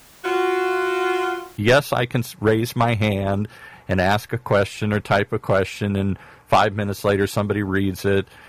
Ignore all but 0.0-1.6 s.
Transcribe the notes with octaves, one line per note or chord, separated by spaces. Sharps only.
F4 F#4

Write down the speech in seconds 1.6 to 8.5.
Yes, I can raise my hand and ask a question or type a question, and five minutes later somebody reads it.